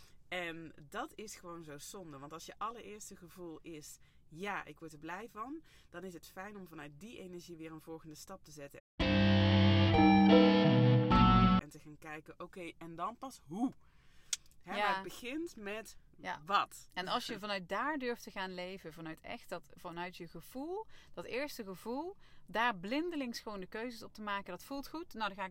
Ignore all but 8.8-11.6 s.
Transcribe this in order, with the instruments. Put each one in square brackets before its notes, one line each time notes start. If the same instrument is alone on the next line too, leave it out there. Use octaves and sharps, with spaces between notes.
[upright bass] G2 [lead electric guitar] E4 C5
[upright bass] G3 [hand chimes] D#4 A#4 [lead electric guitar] G5
[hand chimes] A#3 D#4 B4 [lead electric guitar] A#4 E5
[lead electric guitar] B2 D#3
[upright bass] G1 A#2 [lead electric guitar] F#3 [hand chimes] B3 A5 E6